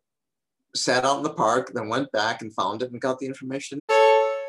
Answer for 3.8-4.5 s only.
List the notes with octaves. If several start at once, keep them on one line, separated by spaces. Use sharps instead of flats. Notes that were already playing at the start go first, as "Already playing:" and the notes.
A4 C#5